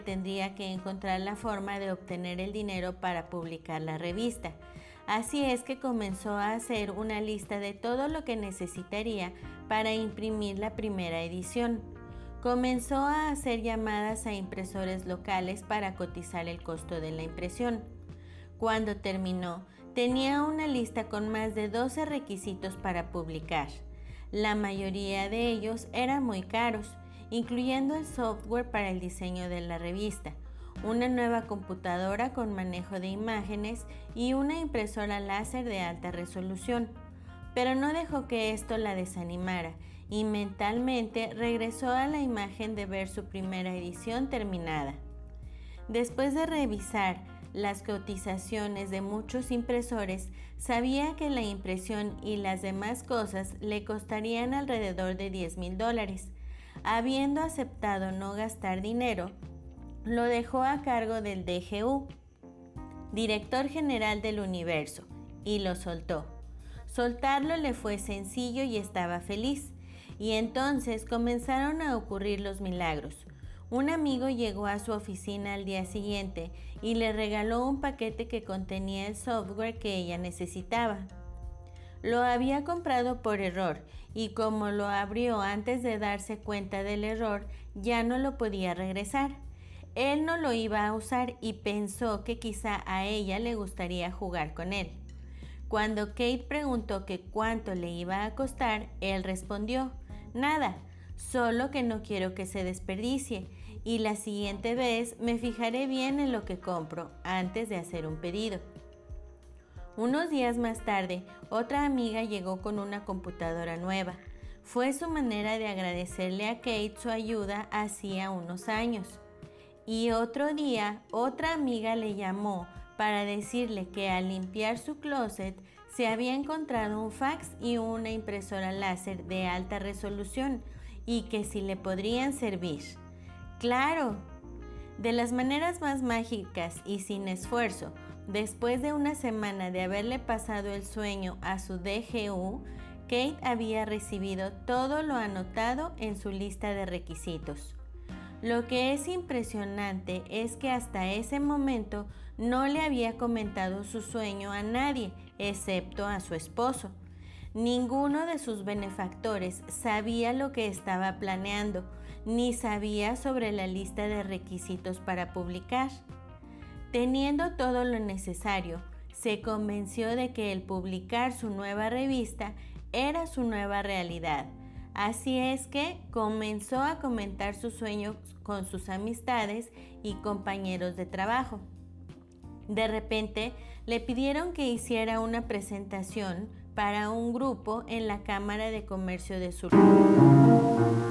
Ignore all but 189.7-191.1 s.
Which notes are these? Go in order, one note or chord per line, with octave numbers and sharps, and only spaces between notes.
E3 G3 G#3 D#4
C#3 E3
A#3
A#2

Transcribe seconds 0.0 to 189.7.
tendría que encontrar la forma de obtener el dinero para publicar la revista. Así es que comenzó a hacer una lista de todo lo que necesitaría para imprimir la primera edición. Comenzó a hacer llamadas a impresores locales para cotizar el costo de la impresión. Cuando terminó, tenía una lista con más de 12 requisitos para publicar. La mayoría de ellos eran muy caros, incluyendo el software para el diseño de la revista, una nueva computadora con manejo de imágenes y una impresora láser de alta resolución. Pero no dejó que esto la desanimara y mentalmente regresó a la imagen de ver su primera edición terminada. Después de revisar las cotizaciones de muchos impresores, sabía que la impresión y las demás cosas le costarían alrededor de 10 mil dólares. Habiendo aceptado no gastar dinero, lo dejó a cargo del DGU, director general del universo, y lo soltó. Soltarlo le fue sencillo y estaba feliz. Y entonces comenzaron a ocurrir los milagros. Un amigo llegó a su oficina al día siguiente y le regaló un paquete que contenía el software que ella necesitaba. Lo había comprado por error y como lo abrió antes de darse cuenta del error, ya no lo podía regresar. Él no lo iba a usar y pensó que quizá a ella le gustaría jugar con él. Cuando Kate preguntó que cuánto le iba a costar, él respondió, Nada, solo que no quiero que se desperdicie y la siguiente vez me fijaré bien en lo que compro antes de hacer un pedido. Unos días más tarde, otra amiga llegó con una computadora nueva. Fue su manera de agradecerle a Kate su ayuda hacía unos años. Y otro día, otra amiga le llamó para decirle que al limpiar su closet se había encontrado un fax y una impresora láser de alta resolución y que si le podrían servir. Claro, de las maneras más mágicas y sin esfuerzo, Después de una semana de haberle pasado el sueño a su DGU, Kate había recibido todo lo anotado en su lista de requisitos. Lo que es impresionante es que hasta ese momento no le había comentado su sueño a nadie, excepto a su esposo. Ninguno de sus benefactores sabía lo que estaba planeando, ni sabía sobre la lista de requisitos para publicar. Teniendo todo lo necesario, se convenció de que el publicar su nueva revista era su nueva realidad. Así es que comenzó a comentar sus sueños con sus amistades y compañeros de trabajo. De repente le pidieron que hiciera una presentación para un grupo en la Cámara de Comercio de su